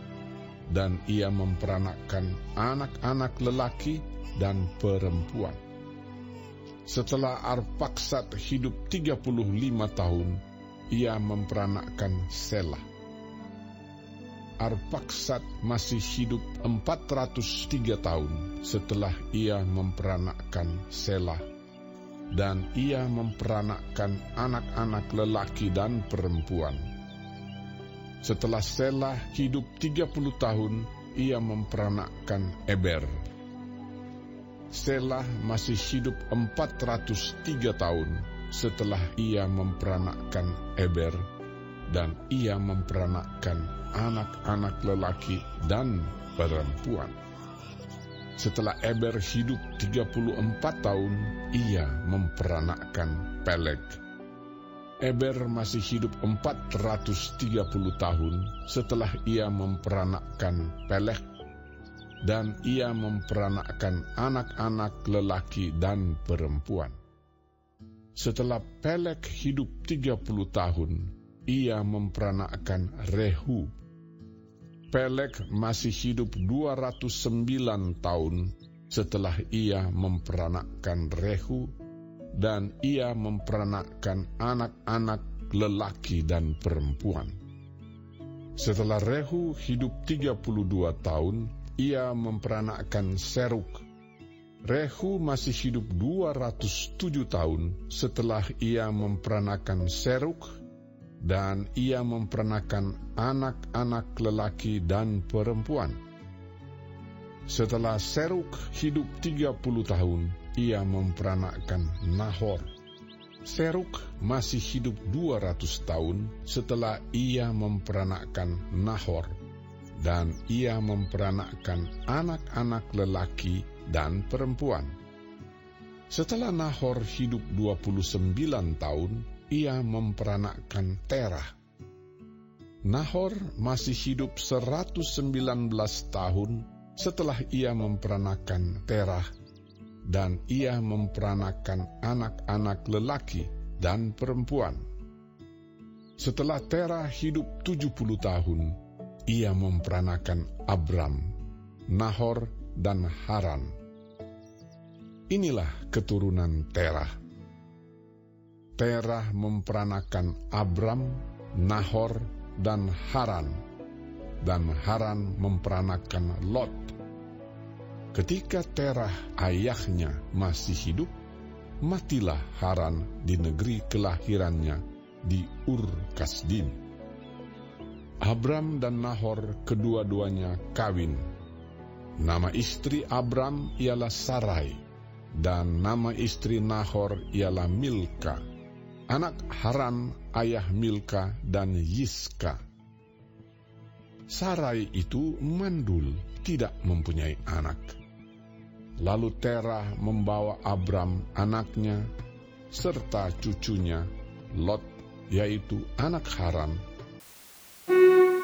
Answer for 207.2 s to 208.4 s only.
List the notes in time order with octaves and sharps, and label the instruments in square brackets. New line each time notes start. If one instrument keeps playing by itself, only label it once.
[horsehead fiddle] F#4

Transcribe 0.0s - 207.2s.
Dan ia memperanakkan anak-anak lelaki dan perempuan. Setelah Arpaksat hidup 35 tahun, ia memperanakkan Selah. Arpaksat masih hidup 403 tahun setelah ia memperanakkan Selah. Dan ia memperanakkan anak-anak lelaki dan perempuan. Setelah Selah hidup 30 tahun, ia memperanakkan Eber. Selah masih hidup 403 tahun setelah ia memperanakkan Eber dan ia memperanakkan anak-anak lelaki dan perempuan. Setelah Eber hidup 34 tahun, ia memperanakkan Peleg. Eber masih hidup 430 tahun setelah ia memperanakkan Peleg dan ia memperanakkan anak-anak lelaki dan perempuan. Setelah Pelek hidup 30 tahun, ia memperanakkan Rehu. Pelek masih hidup 209 tahun setelah ia memperanakkan Rehu dan ia memperanakkan anak-anak lelaki dan perempuan. Setelah Rehu hidup 32 tahun, ia memperanakkan Seruk. Rehu masih hidup 207 tahun setelah ia memperanakan Seruk dan ia memperanakan anak-anak lelaki dan perempuan. Setelah Seruk hidup 30 tahun, ia memperanakan Nahor. Seruk masih hidup 200 tahun setelah ia memperanakan Nahor dan ia memperanakkan anak-anak lelaki dan perempuan. Setelah Nahor hidup 29 tahun, ia memperanakkan Terah. Nahor masih hidup 119 tahun setelah ia memperanakan Terah, dan ia memperanakan anak-anak lelaki dan perempuan. Setelah Terah hidup 70 tahun, ia memperanakan Abram, Nahor, dan Haran. Inilah keturunan Terah. Terah memperanakan Abram, Nahor, dan Haran, dan Haran memperanakan Lot. Ketika Terah ayahnya masih hidup, matilah Haran di negeri kelahirannya di Ur Kasdim. Abram dan Nahor kedua-duanya kawin. Nama istri Abram ialah Sarai, dan nama istri Nahor ialah Milka. Anak Haran ayah Milka dan Yiska. Sarai itu mandul, tidak mempunyai anak. Lalu Terah membawa Abram anaknya serta cucunya Lot yaitu anak Haran